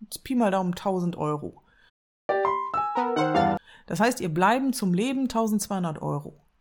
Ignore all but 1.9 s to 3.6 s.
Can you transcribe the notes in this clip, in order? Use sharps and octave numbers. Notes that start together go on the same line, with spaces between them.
G4 D5
B5 C6
G#5 E6
B3 A#4
D#3 C5 F#5
E2 G2 F5 F#5 A6